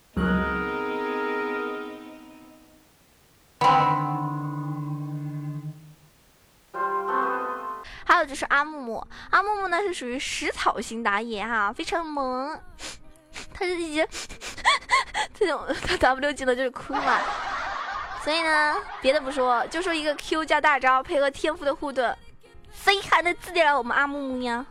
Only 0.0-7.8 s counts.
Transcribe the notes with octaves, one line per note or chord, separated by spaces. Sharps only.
C#2 F#3 B3 C4 D#4 G#4 A#4 F#6
D3 D#3 B3 C4 B5 C6
G3 F4 C5
A3 B3 C4 A4
B3 F4 C5 D#5
C6